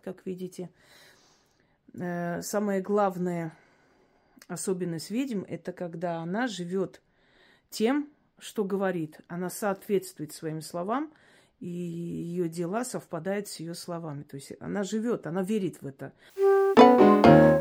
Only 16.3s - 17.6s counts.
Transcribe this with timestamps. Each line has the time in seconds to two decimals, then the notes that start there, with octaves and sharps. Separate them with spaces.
16.38 G4
16.77 B3 C#4 A4 B4 F#5
16.98 G#3 D4 F#4 C6
17.24 D#2 D#3 C4 F4 C#5